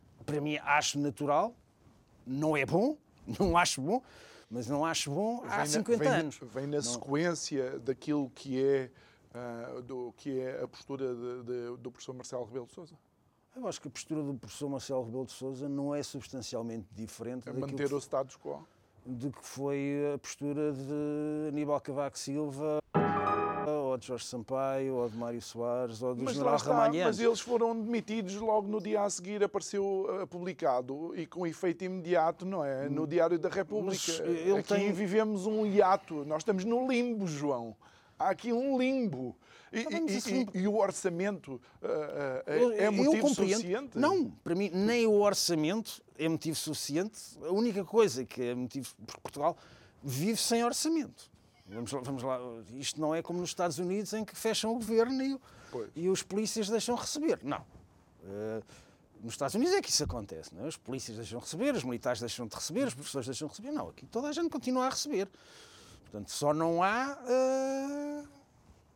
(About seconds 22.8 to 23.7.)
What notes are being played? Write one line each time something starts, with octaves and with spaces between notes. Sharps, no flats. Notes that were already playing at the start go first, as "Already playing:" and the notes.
G2 E3 G#3 B3 E6
D6
D#6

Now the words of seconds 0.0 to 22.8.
para mim, acho natural, não é bom, não acho bom, mas não acho bom há Vem na- 50 vem- anos. Vem na sequência daquilo que é, ah, do, que é a postura de- de- do professor Marcelo Rebelo de Sousa. Eu acho que a postura do professor Marcelo Rebelo de Sousa não é substancialmente diferente daquilo manter que, o status quo. do que foi a postura de Aníbal Cavaco Silva,